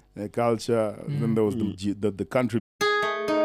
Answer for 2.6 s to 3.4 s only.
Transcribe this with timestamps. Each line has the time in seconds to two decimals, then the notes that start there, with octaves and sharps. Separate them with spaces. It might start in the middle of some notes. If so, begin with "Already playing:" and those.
2.81 G#4
3.02 A3
3.28 D#4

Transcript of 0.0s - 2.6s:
Uh, culture. Then there was the, the, the country